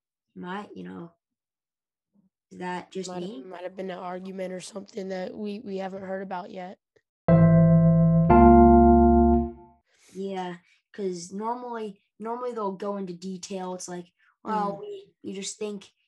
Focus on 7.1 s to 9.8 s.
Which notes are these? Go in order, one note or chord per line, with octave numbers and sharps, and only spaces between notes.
G#1 E3 C5 E5
C#2 A#3 F4 F5 A5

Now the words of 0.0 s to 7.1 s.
might you know, is that just might me? Have, might have been an argument or something that we we haven't heard about yet.